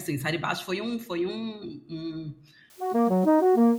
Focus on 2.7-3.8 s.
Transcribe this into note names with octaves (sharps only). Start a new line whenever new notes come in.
F#4
A#3
F#3
D#4
F#4
A#3